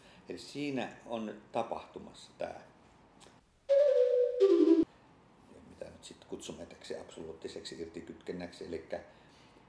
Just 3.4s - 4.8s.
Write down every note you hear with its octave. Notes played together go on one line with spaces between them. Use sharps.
C#5
D5
C5
B4
G4
F4
D#4
E4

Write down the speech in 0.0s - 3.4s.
Eli siinä on nyt tapahtumassa tämä,